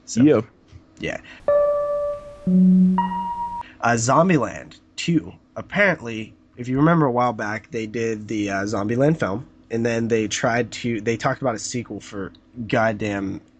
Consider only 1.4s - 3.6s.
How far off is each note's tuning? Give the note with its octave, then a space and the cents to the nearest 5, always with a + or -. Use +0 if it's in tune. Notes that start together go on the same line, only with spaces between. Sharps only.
D5 -15
F#3 -5
A#5 +30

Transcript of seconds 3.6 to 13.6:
Uh, Zombieland 2. Apparently, if you remember a while back, they did the uh, Zombieland film, and then they tried to, they talked about a sequel for goddamn